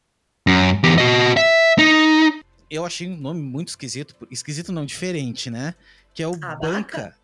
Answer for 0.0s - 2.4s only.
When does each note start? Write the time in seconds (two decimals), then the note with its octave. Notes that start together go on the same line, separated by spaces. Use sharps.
0.47 F#2
0.83 E2 G4
0.98 F#4 D#5
1.37 E5
1.79 D#4